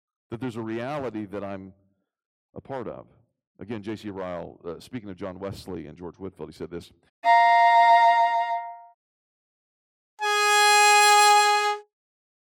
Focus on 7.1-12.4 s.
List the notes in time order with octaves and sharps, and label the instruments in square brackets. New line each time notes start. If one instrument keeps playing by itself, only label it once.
[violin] F5 A#5
[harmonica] G#4 G#5